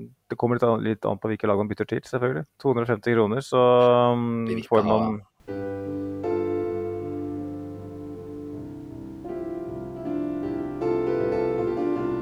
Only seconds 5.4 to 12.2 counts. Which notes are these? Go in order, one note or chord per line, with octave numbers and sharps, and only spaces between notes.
G2 G4 B4
D3
G2 F4 A4
G2
D3
F3
G2
D3
C2
C2
F4
F3 E4 G4
C2
E4
F3 D4 F4
C2 E4 G4
C3 F4 A4
G4 B4
C2 G4
F4 A4
B2 F4
G4
D4 F4
C2 D4 F4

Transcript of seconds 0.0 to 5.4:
det kommer litt an, litt an på hvilke lag man bytter til, selvfølgelig. 250 kroner, så får man ha,